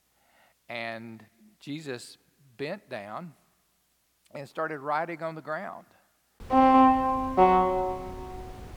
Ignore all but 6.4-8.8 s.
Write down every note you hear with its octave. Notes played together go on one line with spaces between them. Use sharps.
C4
F#3